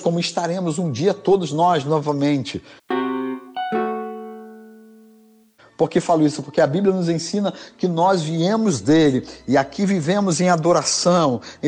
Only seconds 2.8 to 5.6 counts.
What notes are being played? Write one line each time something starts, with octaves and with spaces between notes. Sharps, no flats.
C4 F#4 G4
F#5
A3 F#4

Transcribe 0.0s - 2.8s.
como estaremos um dia todos nós novamente.